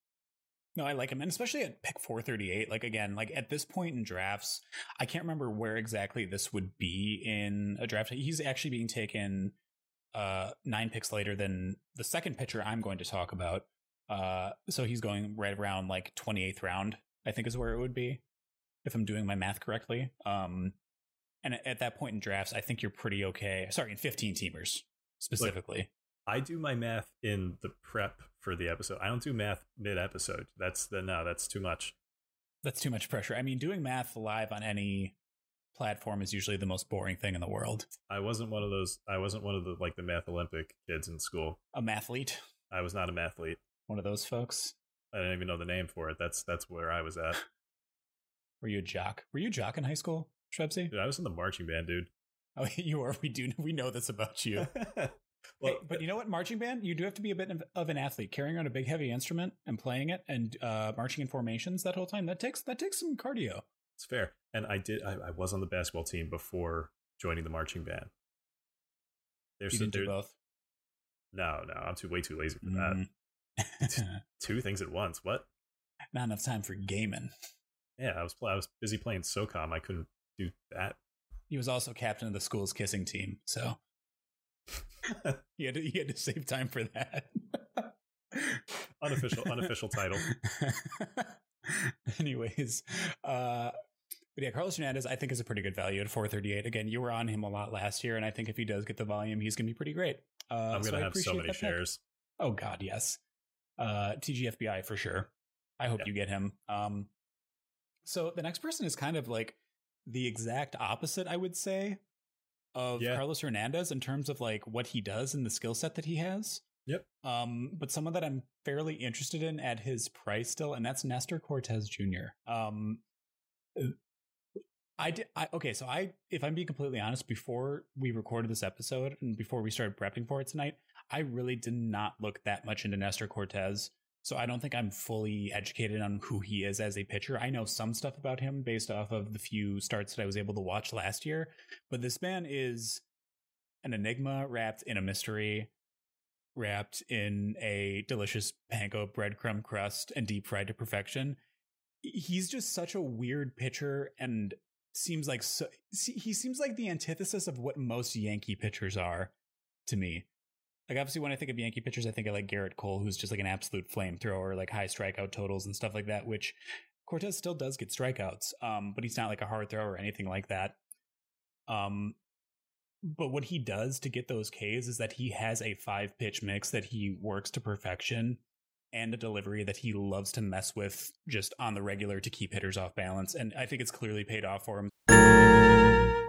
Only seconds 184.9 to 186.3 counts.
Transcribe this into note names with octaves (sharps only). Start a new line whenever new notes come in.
A#1 A2 F#3 A#4 G#6 A6